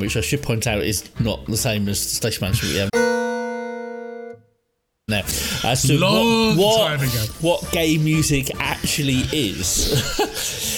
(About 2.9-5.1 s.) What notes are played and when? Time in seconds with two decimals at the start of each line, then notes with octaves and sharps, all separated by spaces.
2.93 A#3 B4